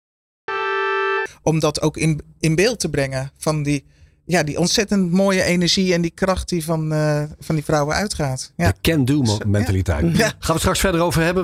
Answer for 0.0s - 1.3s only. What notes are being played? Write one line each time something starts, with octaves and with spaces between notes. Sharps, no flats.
G4 A4